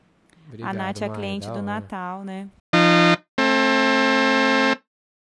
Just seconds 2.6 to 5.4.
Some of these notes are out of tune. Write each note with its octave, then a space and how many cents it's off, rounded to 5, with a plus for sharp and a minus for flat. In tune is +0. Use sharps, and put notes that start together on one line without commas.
F3 -20 D#4 -30
A3 +0 C4 +30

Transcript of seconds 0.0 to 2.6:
Obrigado, a Nath é a cliente do. Natal, né?